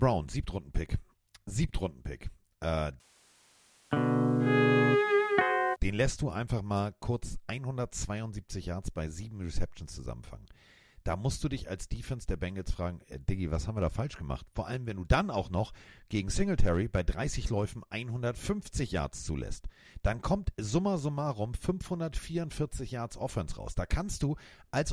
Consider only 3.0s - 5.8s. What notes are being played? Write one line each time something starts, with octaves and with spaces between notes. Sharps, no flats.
B2 D3
G#4
F#4 C5